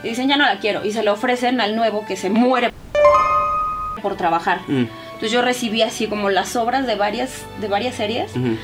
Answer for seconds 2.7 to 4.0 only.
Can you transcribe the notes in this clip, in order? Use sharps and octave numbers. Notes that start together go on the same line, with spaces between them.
D5
C6
D#6